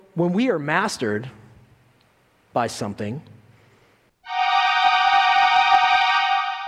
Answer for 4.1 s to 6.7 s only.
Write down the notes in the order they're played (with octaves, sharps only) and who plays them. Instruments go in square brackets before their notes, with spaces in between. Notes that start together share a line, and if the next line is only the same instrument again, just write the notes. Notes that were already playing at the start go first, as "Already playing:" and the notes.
[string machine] F#5 G5 A#5 D6 D#6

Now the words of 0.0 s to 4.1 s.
when we are mastered, by something,